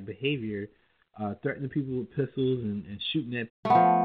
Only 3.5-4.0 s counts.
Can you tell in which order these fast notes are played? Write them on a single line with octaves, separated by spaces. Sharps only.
A3 B3 F3